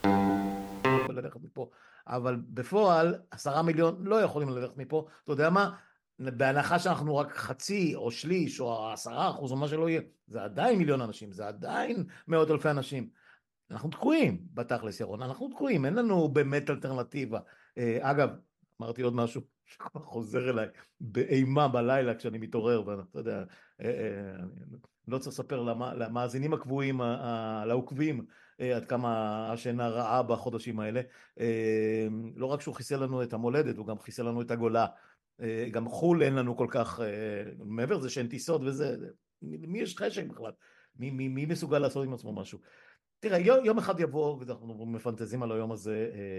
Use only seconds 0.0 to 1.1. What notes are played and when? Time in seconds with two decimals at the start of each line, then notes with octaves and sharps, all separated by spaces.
0.04 G2
0.85 C3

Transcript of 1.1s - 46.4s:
וללכת מפה, אבל בפועל, עשרה מיליון לא יכולים ללכת מפה, אתה יודע מה? בהנחה שאנחנו רק חצי או שליש או עשרה אחוז או מה שלא יהיה, זה עדיין מיליון אנשים, זה עדיין מאות אלפי אנשים. אנחנו תקועים בתכלס ירון, אנחנו תקועים, אין לנו באמת אלטרנטיבה. אה, אגב, אמרתי עוד משהו חוזר אליי באימה בלילה כשאני מתעורר, ואתה יודע, אה, אה, אני לא צריך לספר למאזינים הקבועים, לעוקבים, אה, עד כמה השינה רעה בחודשים האלה. לא רק שהוא חיסל לנו את המולדת, הוא גם חיסל לנו את הגולה. גם חו"ל אין לנו כל כך, מעבר לזה שאין טיסות וזה, מי יש חשק בכלל? מי, מי, מי מסוגל לעשות עם עצמו משהו? תראה, יום אחד יבוא, ואנחנו מפנטזים על היום הזה